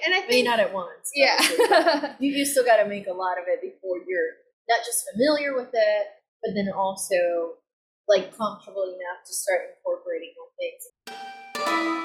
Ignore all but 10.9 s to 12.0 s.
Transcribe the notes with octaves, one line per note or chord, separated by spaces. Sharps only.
G5
D5
E4 E5 D#6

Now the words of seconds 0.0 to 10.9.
And I think not at once. yeah. you, you still got to make a lot of it before you're not just familiar with it, but then also like comfortable enough to start incorporating more things.